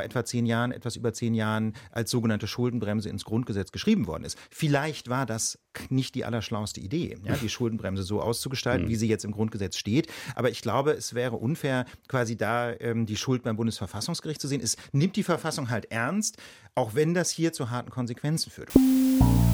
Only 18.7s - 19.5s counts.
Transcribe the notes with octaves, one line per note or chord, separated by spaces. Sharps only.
C4
A#1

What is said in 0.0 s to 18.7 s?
etwa zehn Jahren, etwas über zehn Jahren als sogenannte Schuldenbremse ins Grundgesetz geschrieben worden ist. Vielleicht war das nicht die allerschlauste Idee, ja, die Schuldenbremse so auszugestalten, mhm. wie sie jetzt im Grundgesetz steht. Aber ich glaube, es wäre unfair, quasi da ähm, die Schuld beim Bundesverfassungsgericht zu sehen. Es nimmt die Verfassung halt ernst, auch wenn das hier zu harten Konsequenzen führt.